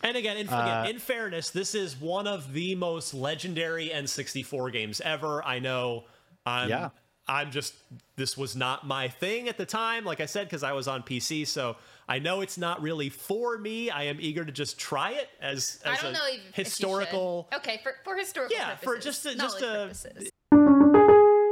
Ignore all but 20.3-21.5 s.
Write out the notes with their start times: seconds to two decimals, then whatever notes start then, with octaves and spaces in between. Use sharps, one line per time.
20.52 D4
20.66 C#4
20.80 D4
20.94 G#4
21.08 G#4